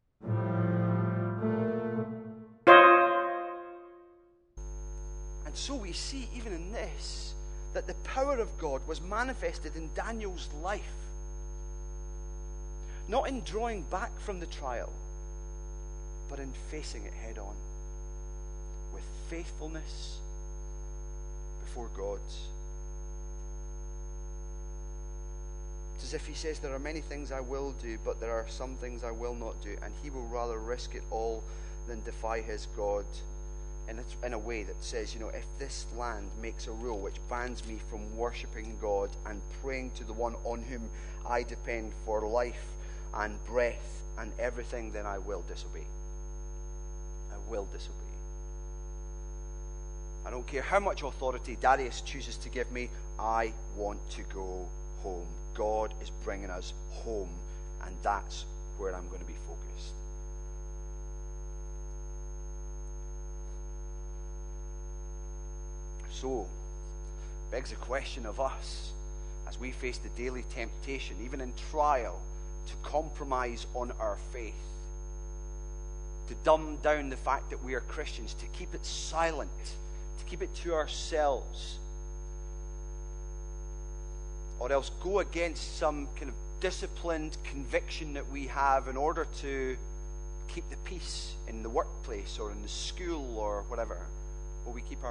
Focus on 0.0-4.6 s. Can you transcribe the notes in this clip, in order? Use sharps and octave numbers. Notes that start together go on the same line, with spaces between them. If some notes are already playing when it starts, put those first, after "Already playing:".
A2 F3 G3
A#2 A3
F4 C5 C#5 D#5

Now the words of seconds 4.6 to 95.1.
And so we see, even in this, that the power of God was manifested in Daniel's life. Not in drawing back from the trial, but in facing it head on with faithfulness before God. It's as if he says, There are many things I will do, but there are some things I will not do. And he will rather risk it all than defy his God. And it's in a way that says, you know, if this land makes a rule which bans me from worshipping God and praying to the one on whom I depend for life and breath and everything, then I will disobey. I will disobey. I don't care how much authority Darius chooses to give me, I want to go home. God is bringing us home, and that's where I'm going to be focused. So, begs the question of us as we face the daily temptation, even in trial, to compromise on our faith, to dumb down the fact that we are Christians, to keep it silent, to keep it to ourselves or else go against some kind of disciplined conviction that we have in order to keep the peace in the workplace or in the school or whatever, will we keep our